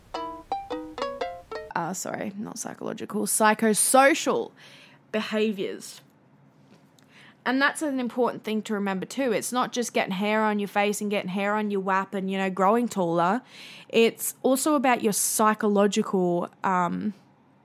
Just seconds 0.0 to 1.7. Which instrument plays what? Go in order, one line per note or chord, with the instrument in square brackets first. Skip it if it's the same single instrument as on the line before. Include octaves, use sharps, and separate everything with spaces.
[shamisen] D#3 E4 B5
G5
D#4 B4
B3 C#5
C5 E5 F5
A4 D#5